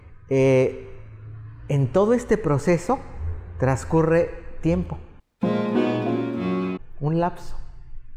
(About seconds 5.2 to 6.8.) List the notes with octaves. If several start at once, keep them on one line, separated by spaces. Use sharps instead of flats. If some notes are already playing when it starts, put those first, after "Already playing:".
A#2 F3 G#3 A#3
B2 B3 D#4 F#4
A#2 A#3 C#4 F4
F#2 F#3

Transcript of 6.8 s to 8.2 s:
un lapso.